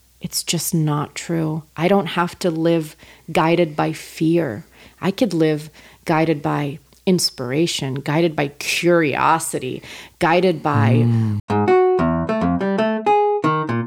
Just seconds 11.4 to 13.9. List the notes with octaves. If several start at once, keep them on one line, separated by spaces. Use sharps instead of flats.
G#2
F#4
E2
A3
F2
G3
A3
G#4
D#3
A#2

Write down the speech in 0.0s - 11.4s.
It's just not true. I don't have to live guided by fear. I could live guided by inspiration, guided by curiosity, guided by mm.